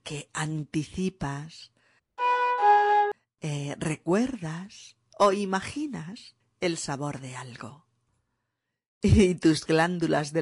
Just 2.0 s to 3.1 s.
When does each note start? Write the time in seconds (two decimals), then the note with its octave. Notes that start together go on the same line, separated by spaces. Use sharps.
2.20 B4
2.60 G#4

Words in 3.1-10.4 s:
eh, recuerdas o imaginas el sabor de algo. Y tus glándulas de